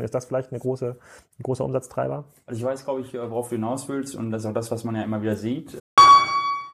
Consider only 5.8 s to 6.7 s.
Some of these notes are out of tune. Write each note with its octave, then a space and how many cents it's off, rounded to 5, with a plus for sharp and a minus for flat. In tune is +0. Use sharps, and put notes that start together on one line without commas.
C#6 +30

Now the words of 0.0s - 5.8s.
ist das vielleicht eine große, ein großer Umsatztreiber? Also ich weiß, glaube ich, worauf du hinaus willst und das ist auch das, was man ja immer wieder sieht.